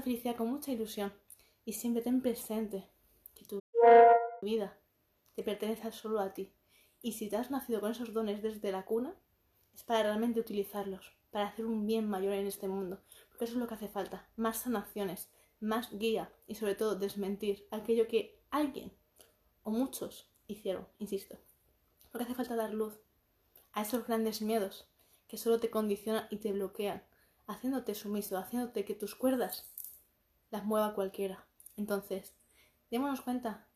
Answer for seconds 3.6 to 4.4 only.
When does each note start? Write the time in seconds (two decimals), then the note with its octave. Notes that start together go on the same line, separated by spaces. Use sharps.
3.74 A#4
3.78 B4
3.81 F5